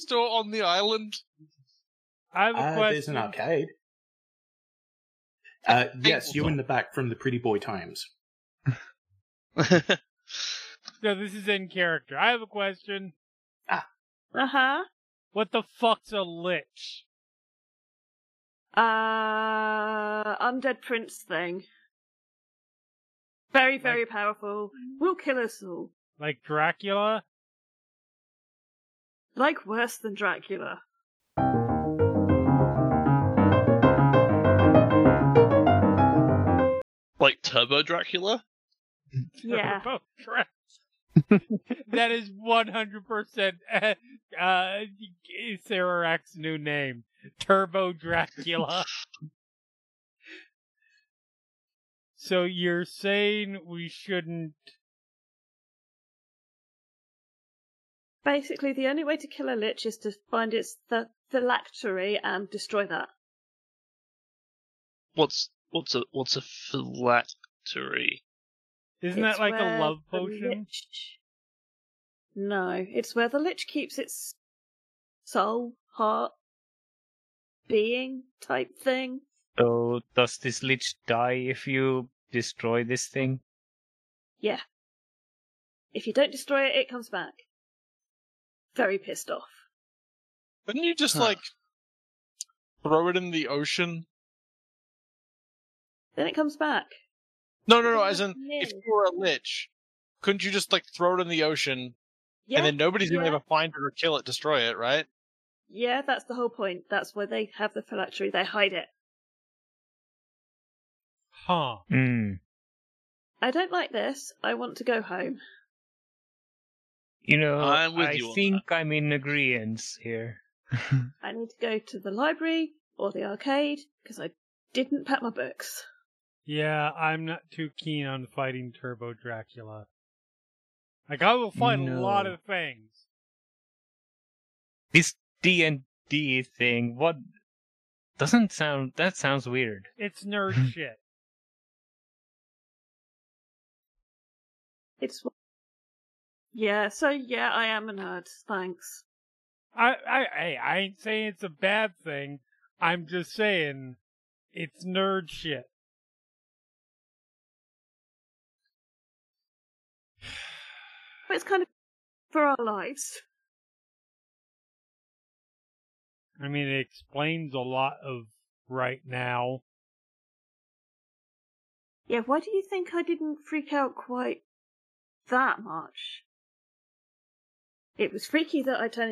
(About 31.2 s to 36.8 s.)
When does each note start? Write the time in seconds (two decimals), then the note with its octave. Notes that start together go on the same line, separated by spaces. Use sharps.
31.37 C2 G5
31.54 A#2
31.68 D#2
31.84 D#3
31.99 G#1 A#4
32.15 G2 D#3
32.29 F1 C5
32.45 F2 C#3
32.60 C#2
32.75 C3 D#3
32.91 D#2
33.06 C#3
33.21 G#1
33.37 G2 D#3
33.52 A#1 C5
33.67 A#2 C#5
33.82 C#2 C5
33.97 C#3
34.13 A#1 C5
34.29 G#2 D#3
34.44 G1 C5
34.59 F2 D#3 C5
34.74 A#1 D#5
34.90 G#2 D#3 C5
35.05 C#2
35.20 C#3
35.35 A#1 A#4
35.51 G#2 C#5
35.54 D#3
35.66 G1 F5
35.82 G2 D#3
35.97 C2 G#5
36.13 C3 D#3
36.28 G1
36.44 F2 D#3
36.58 C5